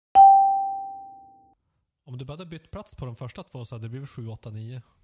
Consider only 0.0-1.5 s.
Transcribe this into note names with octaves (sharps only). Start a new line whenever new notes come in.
G5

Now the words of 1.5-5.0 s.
Om du bara hade bytt plats på de första två så hade det blivit 7, 8, 9.